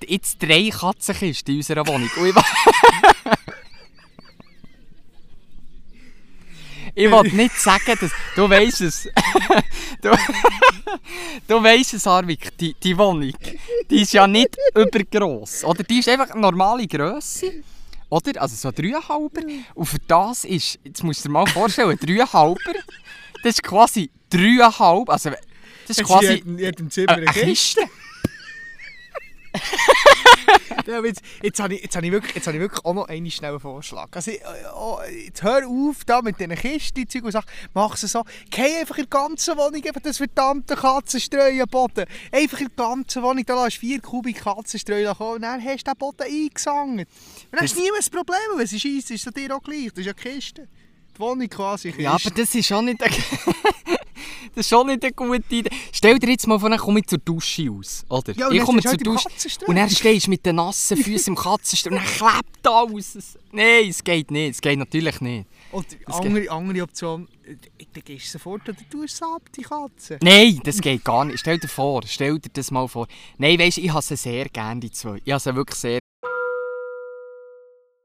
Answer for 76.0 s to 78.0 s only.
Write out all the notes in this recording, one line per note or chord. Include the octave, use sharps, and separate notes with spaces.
B4 B5 D#6 F6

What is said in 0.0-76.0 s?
jetzt drei Katzenkisten in unserer Wohnung. Ich, will nicht sagen, dass... Du weißt es. du, du weißt es, Arvik, die, die Wohnung, die ist ja nicht übergross. Oder die ist einfach eine normale Grösse. Oder? Also so ein Dreieinhalber. Und für das ist, jetzt musst du dir mal vorstellen, ein Dreieinhalber, das ist quasi dreieinhalb, also das ist quasi in jedem Zimmer eine Kiste. Ja, jetzt, jetzt habe ich, jetzt habe ich, wirklich, jetzt habe ich wirklich auch noch einen schnellen Vorschlag. Also, oh, jetzt hör auf da mit diesen Kisten Zeug und sag, mach es so. Geh einfach in der ganzen Wohnung einfach das verdammte Katzenstreu am Boden. Einfach in der ganzen Wohnung, da lässt du vier Kubik Katzenstreu kommen und dann hast du den Boden eingesangen. Dann hast du nie ein Problem, sie schießt, ist es dir auch gleich. Das ist ja Kiste. Die Wohnung quasi Kiste. Ja, aber das ist schon nicht das ist schon nicht eine gute Idee. Stell dir jetzt mal vor, dann komme ich zur Dusche aus, oder? Ja, ich komme zur halt Dusche und dann stehst du mit den nassen Füßen im Katzenstreu und dann klebt alles. Es- Nein, es geht nicht, es geht natürlich nicht. Das andere, andere Option, äh, dann gehst du sofort oder du ab, die Katze. Nein, das geht gar nicht. Stell dir vor, stell dir das mal vor. Nein, weisst, ich habe sie sehr gerne, die zwei. Ich habe sie wirklich sehr